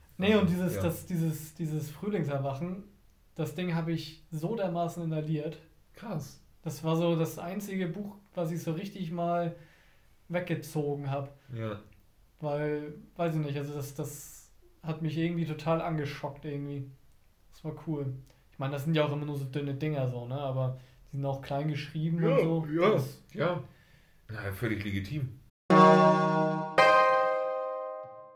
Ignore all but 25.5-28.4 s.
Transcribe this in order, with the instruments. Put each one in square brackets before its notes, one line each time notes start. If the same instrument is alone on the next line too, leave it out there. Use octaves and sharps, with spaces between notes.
[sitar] D#3 [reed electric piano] F#3
[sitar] C5 [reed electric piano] D#5 G5 C6